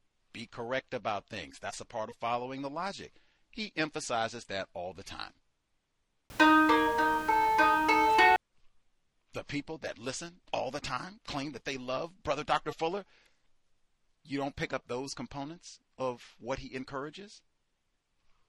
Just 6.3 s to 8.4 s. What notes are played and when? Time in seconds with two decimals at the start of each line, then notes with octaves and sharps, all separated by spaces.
6.40 D#4
6.69 A#3
6.98 D#4
7.28 A4
7.59 D#4
7.89 A4
8.18 F#4